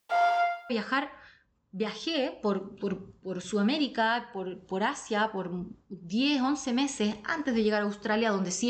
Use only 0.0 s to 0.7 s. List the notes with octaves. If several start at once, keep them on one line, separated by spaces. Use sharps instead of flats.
F5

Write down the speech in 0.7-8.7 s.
viajar viajé por, por, Sudamérica, por, por, Asia, por 10, 11 meses antes de llegar a Australia, donde sí